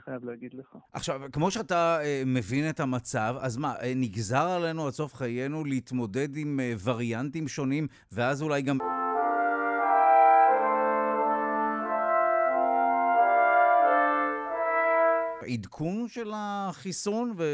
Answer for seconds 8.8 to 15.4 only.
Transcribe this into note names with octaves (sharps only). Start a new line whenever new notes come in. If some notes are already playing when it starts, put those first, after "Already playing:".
Already playing: C4 F4 A4
D4 G4 A#4 F5
E4 A#4 E5 G5
A3 D4 A4 C5
A3 D4 A4
F4 C5 E5
C4 F4 A#4 F5
E4 G4 D5 F5
D4 A4 C5
E4 A#4 E5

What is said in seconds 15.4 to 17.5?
עדכון של החיסון,